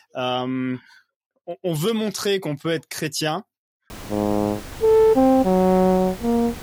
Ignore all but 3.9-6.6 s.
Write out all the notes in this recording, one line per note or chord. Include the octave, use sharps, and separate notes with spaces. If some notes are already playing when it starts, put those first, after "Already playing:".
G#2
A4
C4
F#3
A#3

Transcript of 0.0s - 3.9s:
euh, on, veut montrer qu'on peut être chrétien